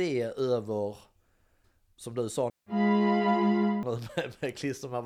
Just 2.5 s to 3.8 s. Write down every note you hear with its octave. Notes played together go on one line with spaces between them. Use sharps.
G#3 F4 F5 B5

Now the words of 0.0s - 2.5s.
det över som du sa